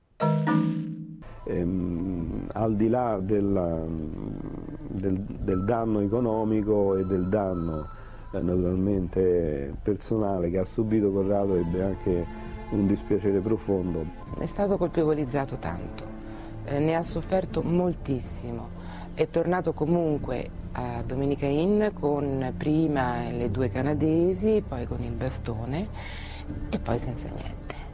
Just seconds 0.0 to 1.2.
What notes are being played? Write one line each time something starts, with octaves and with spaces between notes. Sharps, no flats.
D#3 G#3 A#4 D#5
E3 G3 A3 C#4 D#4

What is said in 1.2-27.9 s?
ehm, al di là della, del, del, danno economico e del danno eh, naturalmente personale che ha subito Corrado ebbe anche un dispiacere profondo. È stato colpevolizzato tanto, eh, ne ha sofferto moltissimo, è tornato comunque a Domenica Inn con prima le due canadesi, poi con il bastone e poi senza niente.